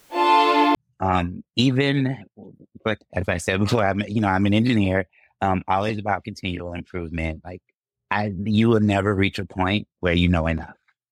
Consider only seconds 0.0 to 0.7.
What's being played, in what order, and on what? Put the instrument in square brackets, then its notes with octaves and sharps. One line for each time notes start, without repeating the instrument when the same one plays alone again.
[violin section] D4 F4 A4 A5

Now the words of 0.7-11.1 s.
Um, even, but as I said before, I'm you know I'm an engineer. Um, always about continual improvement. Like I, you will never reach a point where you know enough.